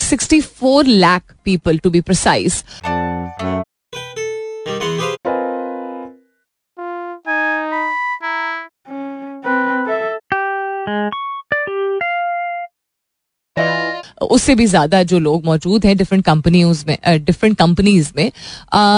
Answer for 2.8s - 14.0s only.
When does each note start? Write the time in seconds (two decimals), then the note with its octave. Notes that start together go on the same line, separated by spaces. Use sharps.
2.84 F2 D5 F#5 A5
3.39 F#2 A3
3.93 B4 G5
4.17 A4
4.66 D#3 G3
4.80 E2 E3 B3 F#5 C6
4.98 G4 G#4 B4 C5 F5
5.25 C4 F4 A#4 B4 D#5 G#5
6.78 F4
7.27 D#4 G#5
7.72 B5
8.22 E4 A#5
8.88 C#4
9.44 C4 B4
9.86 A4 E5
10.32 G4
10.87 G#3
11.12 C#6
11.52 D5
11.67 G4
12.01 F5
13.57 E3 F4 D5 D#5 A#6